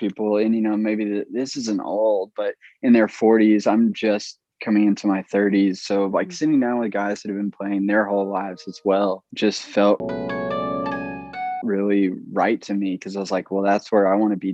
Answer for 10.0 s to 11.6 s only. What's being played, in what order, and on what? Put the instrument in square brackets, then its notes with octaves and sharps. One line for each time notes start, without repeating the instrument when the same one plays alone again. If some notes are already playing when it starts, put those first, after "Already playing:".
Already playing: [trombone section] C#2 B2 F#3 A3 C#4
[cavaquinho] B4
C#5
D5
A5
G#5
F#5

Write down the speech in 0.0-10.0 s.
people, and you know, maybe this isn't old, but in their 40s, I'm just coming into my 30s. So, like, mm-hmm. sitting down with guys that have been playing their whole lives as well just felt